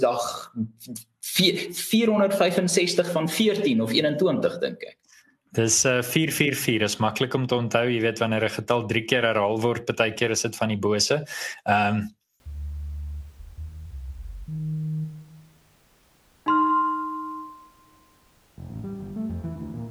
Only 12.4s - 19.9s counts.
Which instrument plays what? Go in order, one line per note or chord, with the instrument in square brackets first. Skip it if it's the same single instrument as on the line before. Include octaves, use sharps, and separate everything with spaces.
[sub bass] D2
E1
D#2
C2
F#1
D#3
[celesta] D#4 C6 F6
[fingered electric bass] F1
A1
G3
G1
A3
F2
E3
D2
A#2